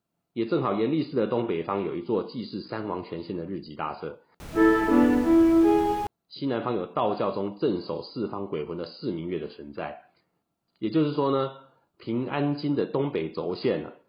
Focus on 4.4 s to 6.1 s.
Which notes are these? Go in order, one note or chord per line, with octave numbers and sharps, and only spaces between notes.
E4 A4
B3 D4
E4
G#4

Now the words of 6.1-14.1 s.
西南方有道教中镇守四方鬼魂的四明月的存在。也就是说呢，平安京的东北轴线呢，